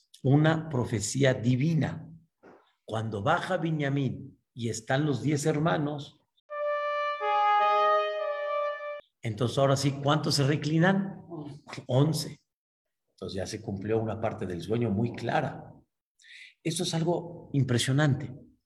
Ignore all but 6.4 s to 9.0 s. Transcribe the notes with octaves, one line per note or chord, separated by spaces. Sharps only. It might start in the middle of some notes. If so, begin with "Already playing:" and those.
D5
G#4
D#5
D5